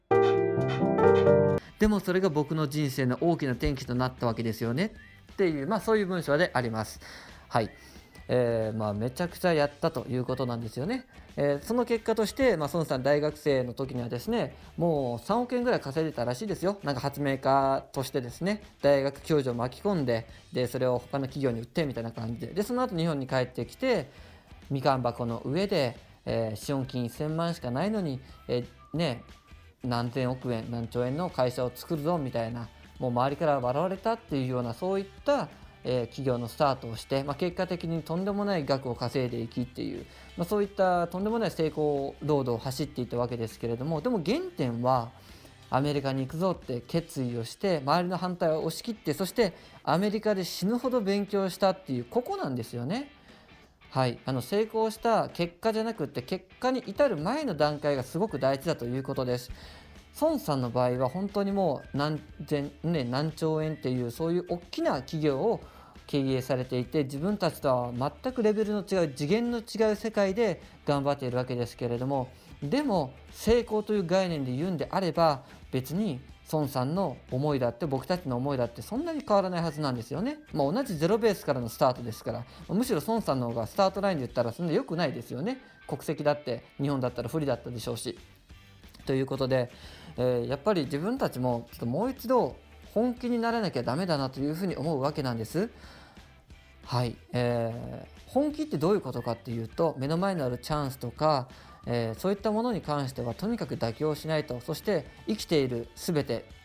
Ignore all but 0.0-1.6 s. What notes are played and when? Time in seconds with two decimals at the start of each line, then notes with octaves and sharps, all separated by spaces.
0.10 A2 G4 A#4
0.34 F3
0.57 C2
0.80 C3 E3 G3
0.98 A4
1.03 G2 G4 A#4
1.26 D3 G3 A#4 D5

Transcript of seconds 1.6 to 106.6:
でもそれが僕の人生の大きな転機となったわけですよね。っていう、まあそういう文章であります。はい。えー、まあめちゃくちゃやったということなんですよね。えー、その結果として、まあ、孫さん大学生の時にはですね、もう3億円ぐらい稼いでたらしいですよ。なんか発明家としてですね、大学教授を巻き込んで、で、それを他の企業に売ってみたいな感じで、で、その後日本に帰ってきて、みかん箱の上で、えー、資本金1000万しかないのに、えー、ね、何千億円何兆円の会社を作るぞみたいなもう周りから笑われたっていうようなそういった、えー、企業のスタートをして、まあ、結果的にとんでもない額を稼いでいきっていう、まあ、そういったとんでもない成功ロードを走っていったわけですけれどもでも原点はアメリカに行くぞって決意をして周りの反対を押し切ってそしてアメリカで死ぬほど勉強したっていうここなんですよね。はい、あの成功した結果じゃなくって結果に至る前の段階がすごく大事だということです。孫さんの場合は本当にもう何千、ね、何兆円っていうそういう大きな企業を経営されていて自分たちとは全くレベルの違う次元の違う世界で頑張っているわけですけれどもでも成功という概念で言うんであれば別に孫さんの思いだって僕たちの思いだってそんなに変わらないはずなんですよね。まあ、同じゼロベースからのスタートですから、むしろ孫さんの方がスタートラインで言ったらそんな良くないですよね。国籍だって日本だったら不利だったでしょうし。ということで、えー、やっぱり自分たちもちょっともう一度本気にならなきゃダメだなというふうに思うわけなんです。はい、えー、本気ってどういうことかっていうと目の前にあるチャンスとかえー、そういったものに関してはとにかく妥協しないと。そして生きている全て